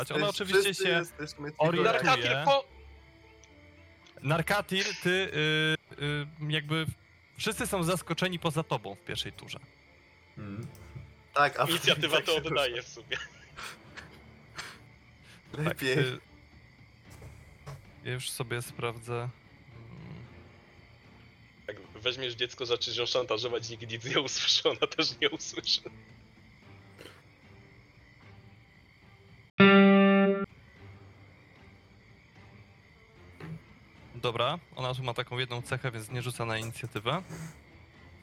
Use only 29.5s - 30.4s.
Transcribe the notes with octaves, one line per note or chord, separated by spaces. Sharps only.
G3